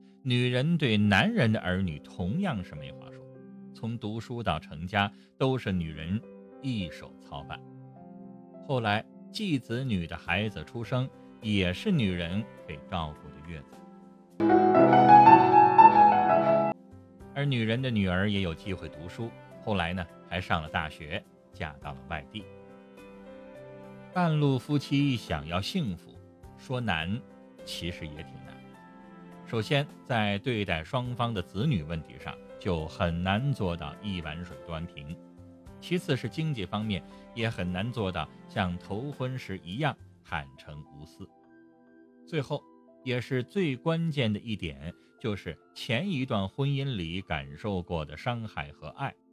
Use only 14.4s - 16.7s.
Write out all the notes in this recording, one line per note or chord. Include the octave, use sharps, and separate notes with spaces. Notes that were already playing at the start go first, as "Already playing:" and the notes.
Already playing: A2 E3 G#3
F#4
C3 E3 G#3 E5
F#5
G#5
A2 F#3 A5
G#5
A2 E3 G#3 A5
G#5
F#5
C#3 E3 G#3 E5
E5